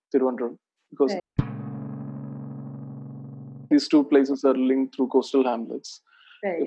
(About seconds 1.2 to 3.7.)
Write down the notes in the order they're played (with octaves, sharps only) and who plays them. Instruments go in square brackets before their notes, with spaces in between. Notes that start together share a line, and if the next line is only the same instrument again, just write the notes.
[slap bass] A#2 C#3 G#3 A3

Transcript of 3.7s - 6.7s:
these two places are linked through coastal hamlets. Right.